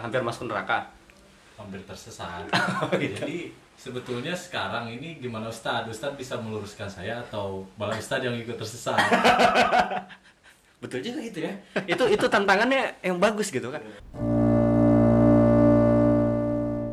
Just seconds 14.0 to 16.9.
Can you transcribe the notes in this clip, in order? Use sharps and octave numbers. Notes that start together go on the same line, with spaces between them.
A#1 D4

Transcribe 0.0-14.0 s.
Hampir masuk neraka? Hampir tersesat. Oh, gitu. Jadi sebetulnya sekarang ini gimana Ustadz? Ustadz bisa meluruskan saya atau malah Ustadz yang ikut tersesat? betul juga itu ya. Itu itu tantangannya yang bagus gitu kan.